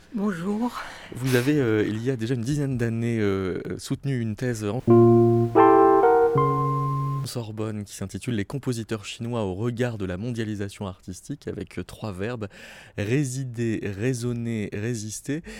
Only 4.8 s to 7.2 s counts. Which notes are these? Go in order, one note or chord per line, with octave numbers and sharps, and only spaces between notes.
A#2 F4
E4 G4 A4 G5 A5 C6
A#4 F#5
C#3 C6